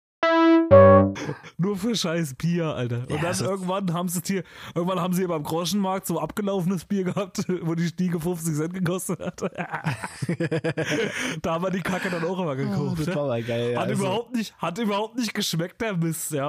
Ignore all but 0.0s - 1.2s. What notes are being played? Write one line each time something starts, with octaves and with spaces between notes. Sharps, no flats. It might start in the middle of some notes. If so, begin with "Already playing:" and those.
E4
G2 C#5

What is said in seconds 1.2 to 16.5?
Nur für scheiß Bier, Alter. Und Ja, dann so- irgendwann haben sie hier, irgendwann haben sie beim Groschenmarkt so abgelaufenes Bier gehabt, wo die Stiege 50 Cent gekostet hat. da haben wir die Kacke dann auch immer gekauft. Oh, das ja. war mal geil. Ja. Hat Also, überhaupt nicht, hat überhaupt nicht geschmeckt, der Mist, ja.